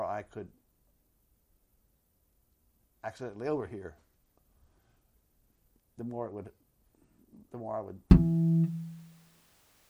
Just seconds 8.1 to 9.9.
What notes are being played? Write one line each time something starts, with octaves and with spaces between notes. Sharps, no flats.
E3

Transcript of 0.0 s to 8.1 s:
I could accidentally overhear, the more it would, the more I would